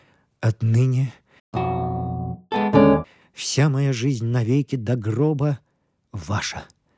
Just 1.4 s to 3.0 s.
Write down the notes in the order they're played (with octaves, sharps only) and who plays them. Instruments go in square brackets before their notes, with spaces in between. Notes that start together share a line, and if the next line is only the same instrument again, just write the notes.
[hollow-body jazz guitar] B1 F2 F#4
G#3 B3 A4
[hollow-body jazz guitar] D#2 D5 [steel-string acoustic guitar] D3 G#3 C#4